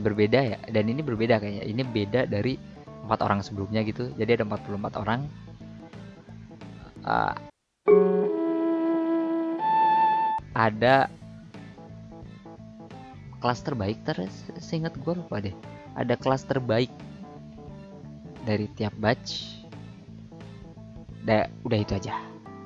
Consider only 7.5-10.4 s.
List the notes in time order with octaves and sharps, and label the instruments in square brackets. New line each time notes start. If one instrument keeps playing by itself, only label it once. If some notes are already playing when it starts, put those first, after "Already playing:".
[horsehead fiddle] F#3 [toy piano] G4 G#4
[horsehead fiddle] E4
A5